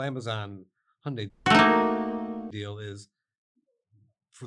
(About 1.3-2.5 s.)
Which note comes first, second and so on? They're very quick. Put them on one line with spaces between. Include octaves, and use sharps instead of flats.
F#4 A3 D#4 A#3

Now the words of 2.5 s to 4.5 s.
deal is for